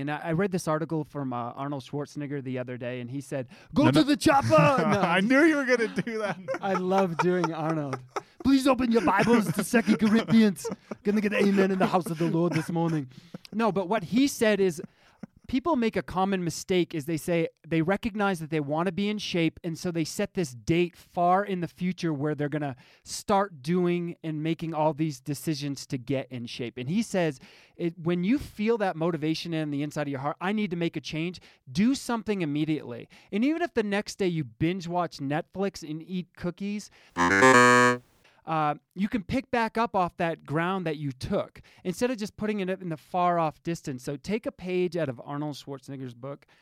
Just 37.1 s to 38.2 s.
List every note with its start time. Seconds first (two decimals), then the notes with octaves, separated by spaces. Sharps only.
37.18 F2
37.30 G2
37.41 C3
37.53 B2